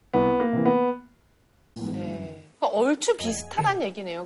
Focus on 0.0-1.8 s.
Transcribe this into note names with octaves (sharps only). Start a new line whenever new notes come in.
C2 B3
A#3
C3 E3
B3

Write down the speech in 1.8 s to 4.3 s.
네. 그러니까 얼추 비슷하다는 얘기네요.